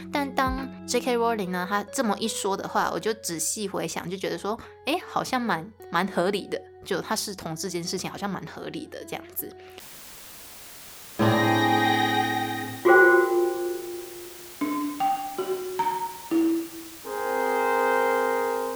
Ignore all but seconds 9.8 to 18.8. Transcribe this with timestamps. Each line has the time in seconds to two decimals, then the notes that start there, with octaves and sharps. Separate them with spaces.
11.19 A2 C4 D4 G#4 G5 A#6
12.85 F4 F#4 G#4 A#4 C5 G5
14.61 D4
15.00 G5
15.38 F#4
15.79 A#5
16.31 E4
17.06 C4 G#4 A#4 C5